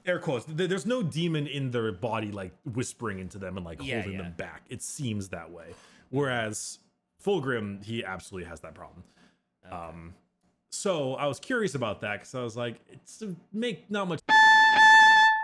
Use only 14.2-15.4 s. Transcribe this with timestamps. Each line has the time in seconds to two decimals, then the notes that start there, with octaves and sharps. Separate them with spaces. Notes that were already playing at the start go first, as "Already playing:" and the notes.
14.30 A5
14.77 A5